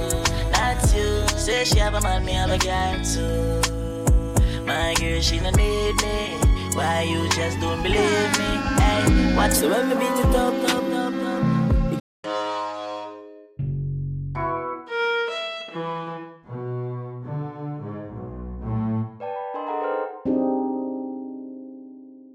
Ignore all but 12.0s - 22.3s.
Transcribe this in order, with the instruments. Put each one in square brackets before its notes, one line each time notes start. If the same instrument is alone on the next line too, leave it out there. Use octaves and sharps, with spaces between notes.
[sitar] G#2
[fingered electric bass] F#1 C#3
[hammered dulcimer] B2 E4 C#6
[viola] A#4
E5
E3
[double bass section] B2
D3
G#2
B1
A2
[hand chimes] B4 D5 G5 A5
B5
D4 A#4 D#5 G#5 C6
G#4 A4 D#5 F#5 G#5 A#5
G#4 B4 C5 G5 C6 F6
D#4
[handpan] C4 D4 D#4 G4 G#4